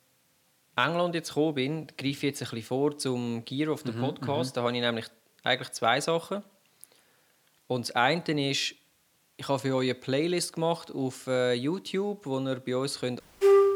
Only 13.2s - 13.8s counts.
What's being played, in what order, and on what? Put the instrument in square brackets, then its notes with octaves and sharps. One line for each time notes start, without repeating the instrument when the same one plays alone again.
[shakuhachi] G4